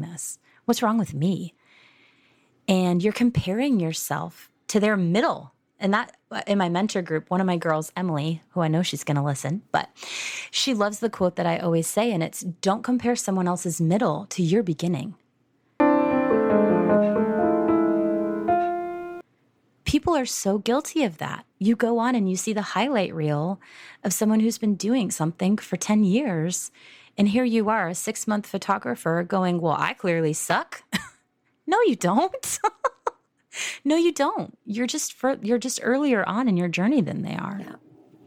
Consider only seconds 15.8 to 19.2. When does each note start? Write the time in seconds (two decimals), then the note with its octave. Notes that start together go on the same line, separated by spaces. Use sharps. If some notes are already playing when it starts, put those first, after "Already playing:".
Already playing: C4 D4 E4
16.11 C4
16.30 A3
16.50 G#3
16.70 F3
16.89 G#3
17.16 A3
17.38 F4
17.43 E4
17.68 E4
18.48 F4